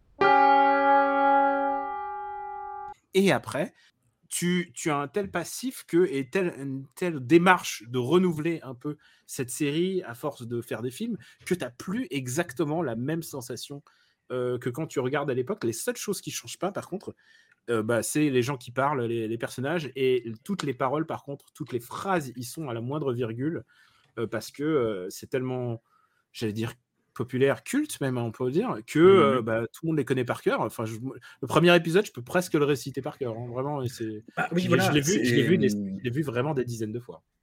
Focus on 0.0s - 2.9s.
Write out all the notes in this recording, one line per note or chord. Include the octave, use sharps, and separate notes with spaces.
C#4 G4 G#5 F6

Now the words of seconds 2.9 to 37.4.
et après. Tu, as un tel passif que, et tel, une telle démarche de renouveler un peu cette série à force de faire des films que tu n'as plus exactement la même sensation euh, que quand tu regardes à l'époque. Les seules choses qui changent pas, par contre, euh, bah, c'est les gens qui parlent, les, personnages, et toutes les paroles, par contre, toutes les phrases, ils sont à la moindre virgule, euh, parce que c'est tellement, j'allais dire, populaire, culte même, hein, on peut dire, que euh, bah, tout le monde les connaît par cœur. Enfin, je- le premier épisode, je peux presque le réciter par cœur, hein, vraiment. Et c'est, Bah, oui, je l'ai- voilà, je l'ai vu, je vu, des- je l'ai vu vraiment des dizaines de fois.